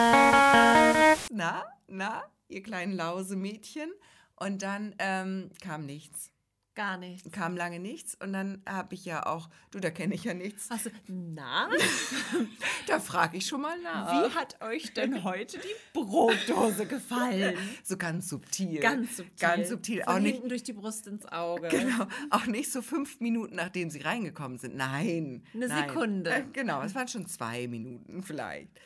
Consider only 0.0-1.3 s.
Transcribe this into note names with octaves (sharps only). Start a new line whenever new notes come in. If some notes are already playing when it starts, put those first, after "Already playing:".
Already playing: A#3
C#4
C#4
A#3
D#4
D#4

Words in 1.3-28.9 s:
Na, na, ihr kleinen Lausemädchen. Und dann ähm, kam nichts. Gar nicht. Kam lange nichts. Und dann habe ich ja auch, du, da kenne ich ja nichts. Also, na, Da frage ich schon mal nach. wie hat euch denn heute die Brotdose gefallen? So ganz subtil. Ganz subtil. Ganz subtil. Von Auch nicht, hinten durch die Brust ins Auge. genau, auch nicht so fünf Minuten, nachdem sie reingekommen sind. Nein. Eine nein. Sekunde. Äh, Genau, es waren schon zwei Minuten vielleicht.